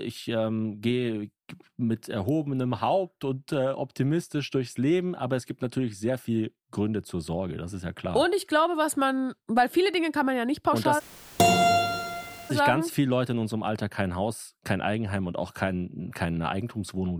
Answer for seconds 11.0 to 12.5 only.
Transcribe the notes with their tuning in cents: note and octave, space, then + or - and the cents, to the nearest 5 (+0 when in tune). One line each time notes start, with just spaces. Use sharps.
F5 -15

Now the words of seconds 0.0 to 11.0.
Ich ähm, gehe mit erhobenem Haupt und äh, optimistisch durchs Leben, aber es gibt natürlich sehr viel Gründe zur Sorge, das ist ja klar. Und ich glaube, was man, weil viele Dinge kann man ja nicht pauschal Und dass